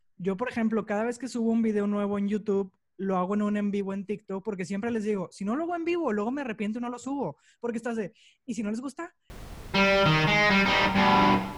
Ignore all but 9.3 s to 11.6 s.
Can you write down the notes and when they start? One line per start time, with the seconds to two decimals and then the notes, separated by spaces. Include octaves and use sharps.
9.75 G3
10.06 D#3
10.27 G#3
10.50 G3
10.66 G3 D#4
10.96 G2 B2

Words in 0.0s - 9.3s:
yo, por ejemplo, cada vez que subo un video nuevo en YouTube, lo hago en un en vivo en TikTok porque siempre les digo, si no lo hago en vivo, luego me arrepiento y no lo subo, porque estás de, ¿y si no les gusta?